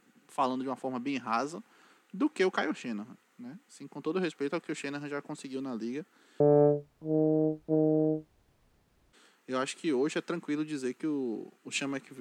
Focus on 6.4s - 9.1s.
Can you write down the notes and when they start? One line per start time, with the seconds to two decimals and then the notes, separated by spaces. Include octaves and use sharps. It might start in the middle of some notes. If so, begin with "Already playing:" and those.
Already playing: D3
7.04 D#3
7.69 D#3